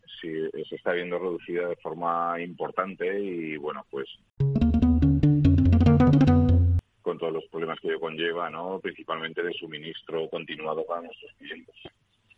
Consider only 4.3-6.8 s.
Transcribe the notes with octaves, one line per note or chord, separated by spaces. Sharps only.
C#3
A3
D#2 A#3
A#3
D#2 B3
D3 C#4
D3 D4
F2 C#4
C4
F2
A#3
B3
D3 A#3
B3
D3
C#4
C4
F2 B3
F2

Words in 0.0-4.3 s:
se está viendo reducida de forma importante y bueno, pues